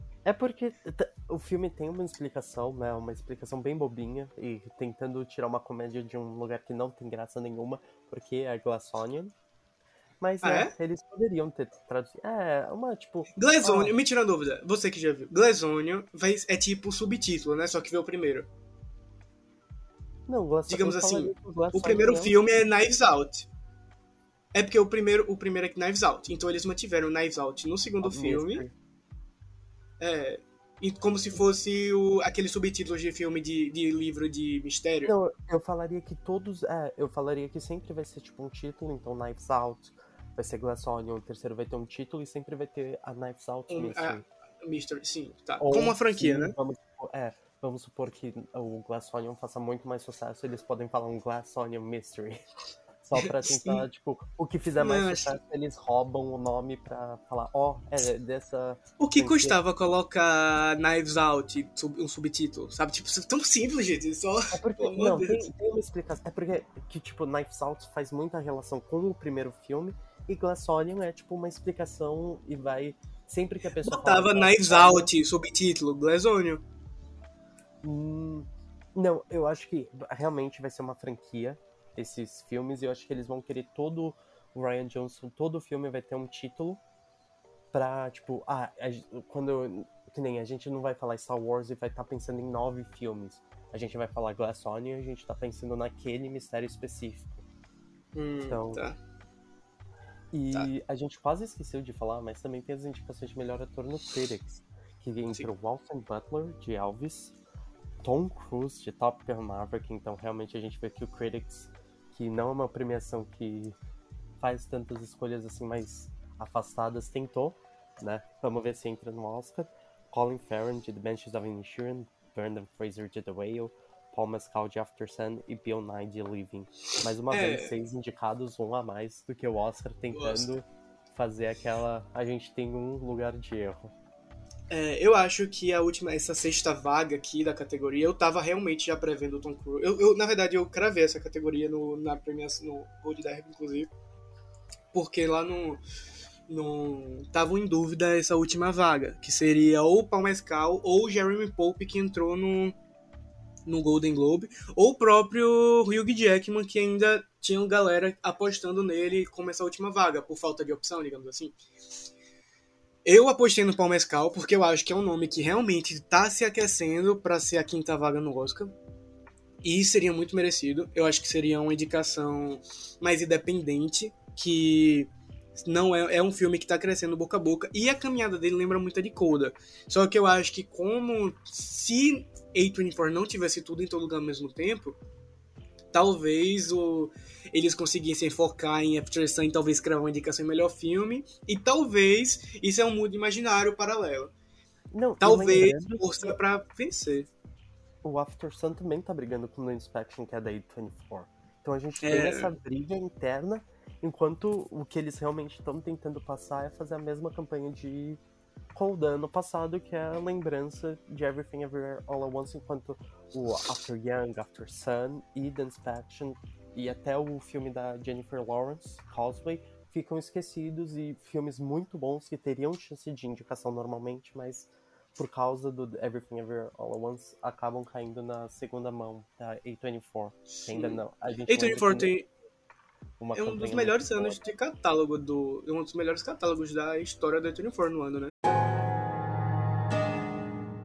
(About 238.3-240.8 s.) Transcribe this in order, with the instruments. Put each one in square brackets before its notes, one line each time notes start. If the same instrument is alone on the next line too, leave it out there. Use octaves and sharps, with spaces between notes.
[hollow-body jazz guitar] B1 E2 F3 [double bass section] A2 D#3 [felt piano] F#5 G#5
[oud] G#3 D4 D#5